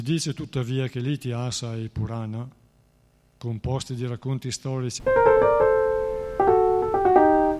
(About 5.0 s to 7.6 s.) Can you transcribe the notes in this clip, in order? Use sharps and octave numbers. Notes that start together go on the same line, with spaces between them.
C5
A#4
A4 C5
C5
A#4 D5
A4 C5
G4
F#4 A4
A4
G4
F#4
D#4 G4